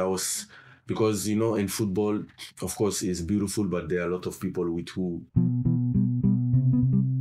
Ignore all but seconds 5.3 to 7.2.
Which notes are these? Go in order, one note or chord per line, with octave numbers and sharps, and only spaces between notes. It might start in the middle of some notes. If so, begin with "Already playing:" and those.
B2 F3
B2 E3
B2 G3
B2 G3
C3 C4
B3
C3
G3